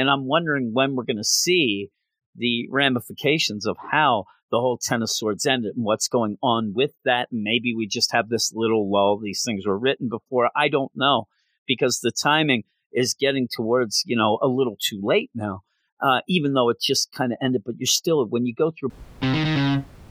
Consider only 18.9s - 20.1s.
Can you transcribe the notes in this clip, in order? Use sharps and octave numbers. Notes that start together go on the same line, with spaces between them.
C3
D#3
D#3
C#3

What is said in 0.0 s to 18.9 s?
And I'm wondering when we're going to see the ramifications of how the whole Ten of Swords ended and what's going on with that. Maybe we just have this little lull. These things were written before. I don't know because the timing is getting towards, you know, a little too late now. Uh, even though it just kind of ended, but you're still, when you go through